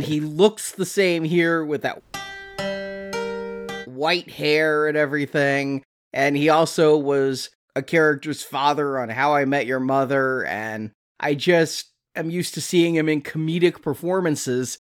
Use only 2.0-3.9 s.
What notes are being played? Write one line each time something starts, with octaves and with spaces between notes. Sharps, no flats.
G4
G3
A#4
G4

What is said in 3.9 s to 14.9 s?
white hair and everything. And he also was a character's father on How I Met Your Mother, and I just am used to seeing him in comedic performances,